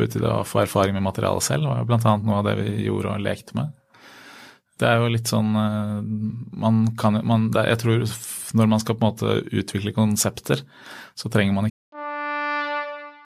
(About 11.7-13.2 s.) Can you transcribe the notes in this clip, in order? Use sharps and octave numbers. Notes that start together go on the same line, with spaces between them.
D4